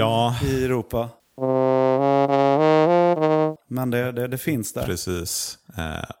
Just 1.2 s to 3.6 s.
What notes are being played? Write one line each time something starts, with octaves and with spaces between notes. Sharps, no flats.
C3
C#3
C#3
D#3
F3
D#3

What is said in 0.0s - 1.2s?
Ja. i Europa.